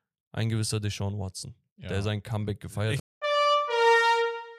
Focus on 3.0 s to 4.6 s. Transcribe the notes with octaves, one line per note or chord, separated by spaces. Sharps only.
D5
A#4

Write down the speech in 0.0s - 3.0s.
ein gewisser Deshaun Watson. Ja. der sein Comeback gefeiert hat.